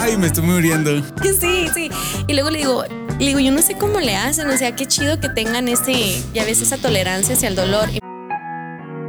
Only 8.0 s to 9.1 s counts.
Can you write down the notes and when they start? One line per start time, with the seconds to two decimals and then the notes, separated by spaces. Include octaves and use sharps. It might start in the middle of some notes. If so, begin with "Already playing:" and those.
Already playing: F#3 B3 A#5
8.30 E3 B3 G#5
8.78 D#3 F#3 A#3 C#4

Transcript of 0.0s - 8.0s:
Ay, me estoy muriendo. Sí, sí. Y luego le digo, le digo, yo no sé cómo le hacen, o sea, qué chido que tengan ese, ya ves, esa tolerancia hacia el dolor. Y